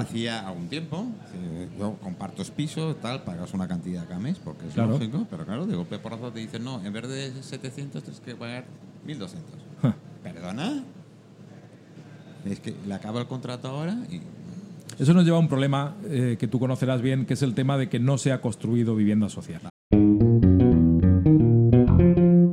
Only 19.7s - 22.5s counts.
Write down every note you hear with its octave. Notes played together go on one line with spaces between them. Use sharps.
G#2
A#2
F#2
B2
E2
F#2
D#3
A#2
B2
F1
F3
F3